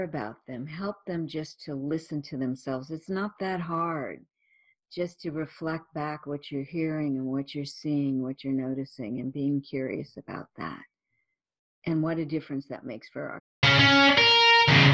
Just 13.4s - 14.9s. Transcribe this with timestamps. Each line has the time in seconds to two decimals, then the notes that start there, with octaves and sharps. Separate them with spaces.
13.63 C#3 C#4
13.79 C#4
14.18 A#4
14.69 E2 C#3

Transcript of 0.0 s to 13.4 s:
about them, help them just to listen to themselves. It's not that hard just to reflect back what you're hearing and what you're seeing, what you're noticing, and being curious about that. And what a difference that makes for our